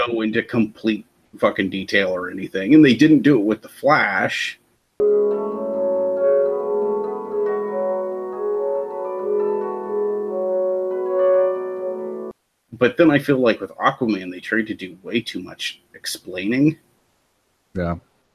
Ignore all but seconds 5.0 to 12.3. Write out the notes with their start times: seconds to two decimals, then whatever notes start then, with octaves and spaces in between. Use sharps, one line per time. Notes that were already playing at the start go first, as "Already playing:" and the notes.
Already playing: F#2 B2 G#3 B3 C#4
5.09 E3
5.31 E3 A3
5.52 F#2
5.73 F#2
5.95 F#2
6.16 C#3 C#4
6.39 E3
6.45 B3
6.60 G#2 A3
6.82 E3 A3
7.03 E3 B3
7.25 G#2
7.32 E4
7.46 B2 F#4
7.68 F#3
7.89 F#3
8.11 B2
8.32 B2 G#4
8.54 F#3 A4
8.75 F#3 A4
8.90 B4
8.98 B2
9.04 D5
9.18 G#2 B4
9.39 E3 A4
9.61 E3 F#4
9.83 G#2
10.04 B2
10.27 F#3
10.48 F#3
10.70 B2
10.91 B2 B4
11.06 C#5
11.13 F#3
11.19 D5
11.33 F#3 D5
11.56 B2
11.76 A2
11.98 E3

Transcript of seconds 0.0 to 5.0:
go into complete fucking detail or anything, and they didn't do it with the Flash.